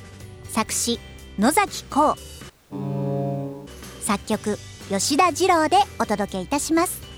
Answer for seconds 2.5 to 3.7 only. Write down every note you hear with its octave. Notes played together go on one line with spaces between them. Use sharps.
G2 C#3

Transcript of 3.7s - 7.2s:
作曲吉田二郎でお届けいたします。